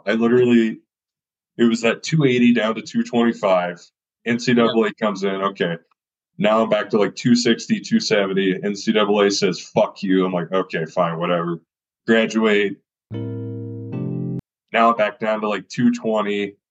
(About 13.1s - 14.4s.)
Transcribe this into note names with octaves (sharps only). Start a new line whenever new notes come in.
A2 G3 C4 E4 A#4
C3 F3 A3 D4 G4